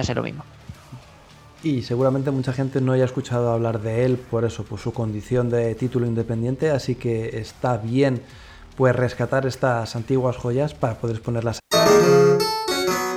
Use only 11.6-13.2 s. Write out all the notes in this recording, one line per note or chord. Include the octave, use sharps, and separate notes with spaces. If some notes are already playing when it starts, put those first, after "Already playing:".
A1 A3 D#5 A#5
D#3 G3 G#3 A#3
C#3 F3
A4
C#4 F#4
F#3 B3